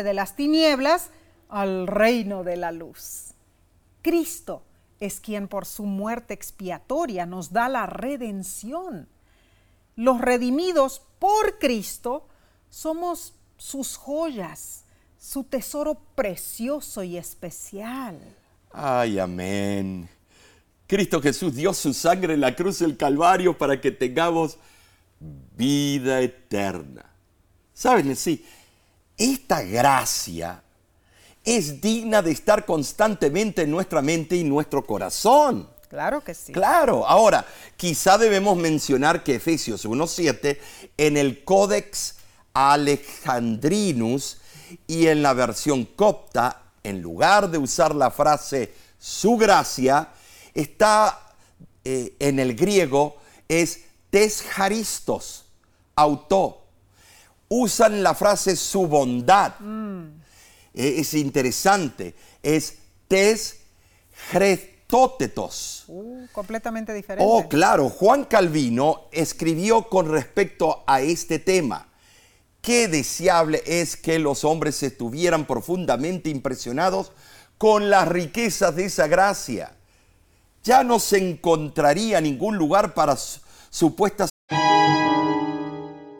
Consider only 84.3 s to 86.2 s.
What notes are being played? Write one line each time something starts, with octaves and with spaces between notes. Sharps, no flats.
D#3 G#5 B5
G#4
D#3
D4
G#4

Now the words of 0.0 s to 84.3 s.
de las tinieblas al reino de la luz. Cristo es quien por su muerte expiatoria nos da la redención. Los redimidos por Cristo somos sus joyas su tesoro precioso y especial. Ay, amén. Cristo Jesús dio su sangre en la cruz del Calvario para que tengamos vida eterna. ¿Saben? Sí, esta gracia es digna de estar constantemente en nuestra mente y nuestro corazón. Claro que sí. Claro. Ahora, quizá debemos mencionar que Efesios 1.7 en el Codex Alejandrinus y en la versión copta, en lugar de usar la frase su gracia, está eh, en el griego es tescharistos, auto. Usan la frase su bondad. Mm. Es interesante. Es tescharistótetos. Uh, completamente diferente. Oh, claro. Juan Calvino escribió con respecto a este tema. Qué deseable es que los hombres estuvieran profundamente impresionados con las riquezas de esa gracia. Ya no se encontraría ningún lugar para supuestas